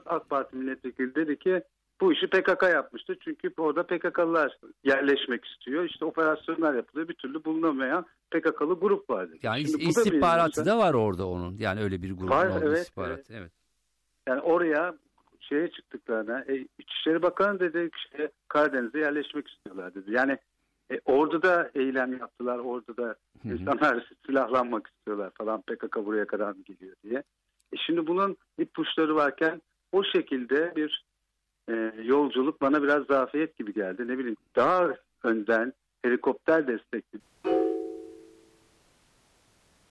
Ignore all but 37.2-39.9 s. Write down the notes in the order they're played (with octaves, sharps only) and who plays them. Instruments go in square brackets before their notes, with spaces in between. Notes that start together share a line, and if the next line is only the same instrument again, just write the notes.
[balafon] E4 F#4 G4 A4 C5 F#5